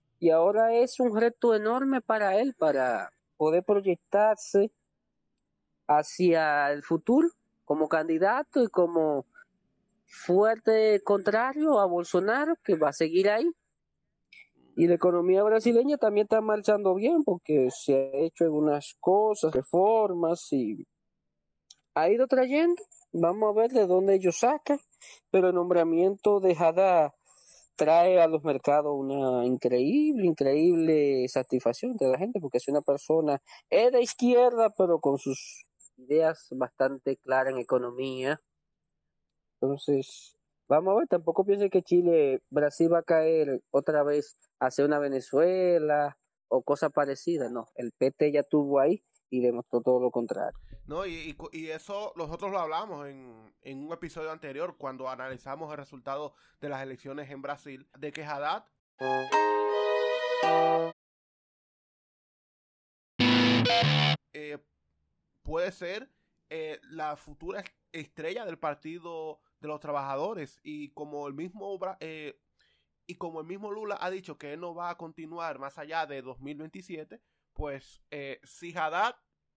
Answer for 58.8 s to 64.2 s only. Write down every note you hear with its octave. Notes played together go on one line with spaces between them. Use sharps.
C3 G#5
D#4 G#4 C5 A#5
B4 D#5
E3 G4
A2 B3
B4 F5
D2